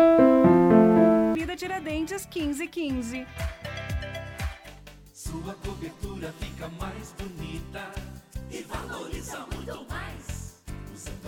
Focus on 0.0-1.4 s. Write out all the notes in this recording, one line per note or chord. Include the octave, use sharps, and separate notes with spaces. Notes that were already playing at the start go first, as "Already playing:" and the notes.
Already playing: E4
C4
F3
A3
E4